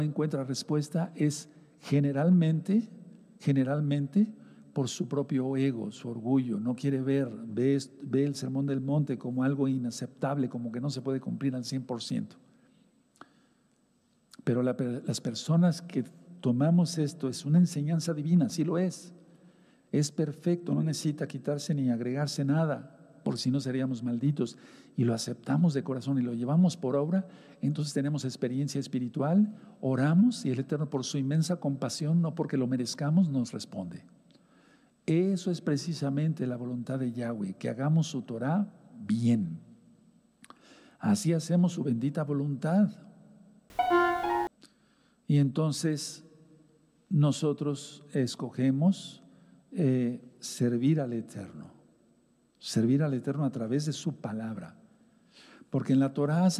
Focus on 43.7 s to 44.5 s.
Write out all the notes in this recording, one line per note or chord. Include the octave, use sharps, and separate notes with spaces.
F#5
F4
G#5
A#5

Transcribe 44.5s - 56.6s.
Y entonces nosotros escogemos eh, servir al Eterno servir al Eterno a través de su palabra. Porque en la Torah has